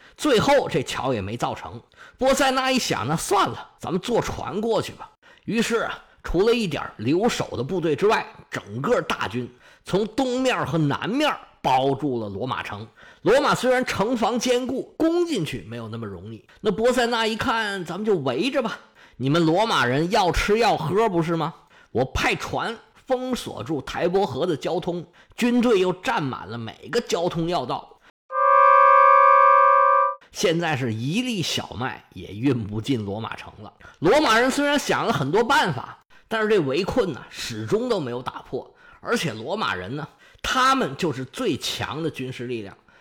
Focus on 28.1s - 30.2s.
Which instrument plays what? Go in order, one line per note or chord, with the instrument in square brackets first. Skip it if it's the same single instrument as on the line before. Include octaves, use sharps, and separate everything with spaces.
[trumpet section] C5 C#5 B5 D6